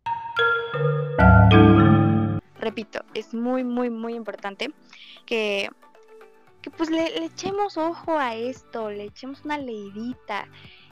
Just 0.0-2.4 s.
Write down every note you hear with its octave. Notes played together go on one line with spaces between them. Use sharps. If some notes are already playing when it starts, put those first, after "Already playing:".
A#5
A#4 F6
D3 B4
D2 G#2 F#3 E5 F#5 F6
G3 G#3 D4 E4 A4
D3 E3 A3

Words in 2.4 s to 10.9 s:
repito, es muy, muy, muy importante que, que pues le, echemos ojo a esto, le echemos una leidita.